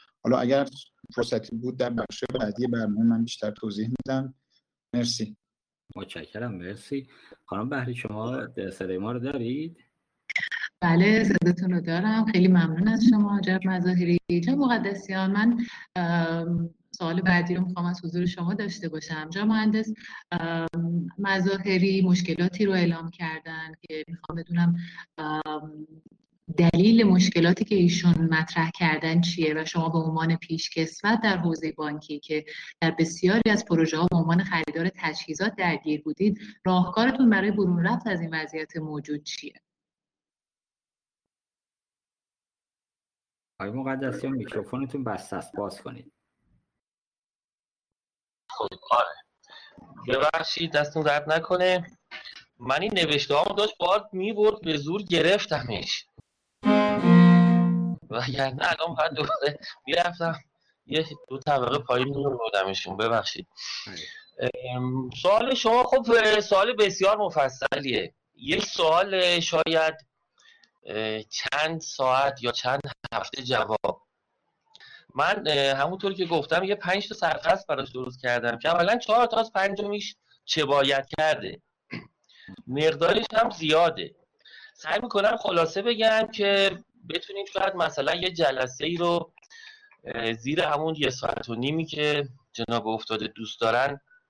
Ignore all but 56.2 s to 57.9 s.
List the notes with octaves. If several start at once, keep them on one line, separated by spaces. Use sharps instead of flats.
G#3 C4
F3 A#3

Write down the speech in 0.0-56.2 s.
حالا اگر فرصتی بود در بخش بعدی برنامه من بیشتر توضیح میدم. مرسی. متشکرم. مرسی. خانم بهری شما صدای ما رو دارید؟ بله صداتون رو دارم. خیلی ممنون از شما جب مظاهری. جا مقدسیان من سوال بعدی رو می‌خوام از حضور شما داشته باشم. جا مهندس مظاهری مشکلاتی رو اعلام کردن که می‌خوام بدونم دلیل مشکلاتی که ایشون مطرح کردن چیه و شما به عنوان پیشکسوت در حوزه بانکی که در بسیاری از پروژه ها به عنوان خریدار تجهیزات درگیر بودید راهکارتون برای برون رفت از این وضعیت موجود چیه؟ آقای مقدسیان میکروفونتون بسته است. باز کنید. آره. ببخشید دستون درد نکنه. من این نوشته هامو داشت باد می‌برد به زور گرفتمش.